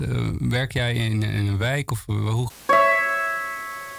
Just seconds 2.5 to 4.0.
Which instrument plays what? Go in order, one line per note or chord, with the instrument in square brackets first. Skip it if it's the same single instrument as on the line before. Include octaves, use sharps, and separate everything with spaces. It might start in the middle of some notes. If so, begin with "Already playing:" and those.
[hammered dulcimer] C#5 E5